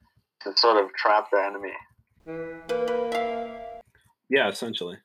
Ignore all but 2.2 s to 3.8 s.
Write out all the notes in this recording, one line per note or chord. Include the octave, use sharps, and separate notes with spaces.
E3
A#3 B4
B4
E5 F5